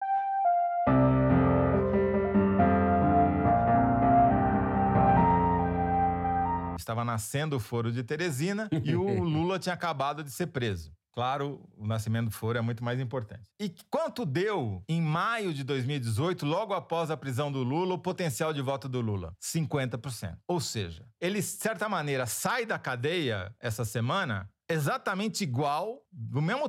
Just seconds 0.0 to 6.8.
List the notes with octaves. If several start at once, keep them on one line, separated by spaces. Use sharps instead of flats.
G5
F5
C2 C3 D5
F2 F3
G3 C5
G3
G3 D5
F5
G2 G3 D5
F2 F3 F5
D2 D3
A#1 A#2
A#2
C2 C3
C2 C3
G2 G5
G2
G2
C3
A#1 A#2
G5
F2 A#5
G5
G5
A#5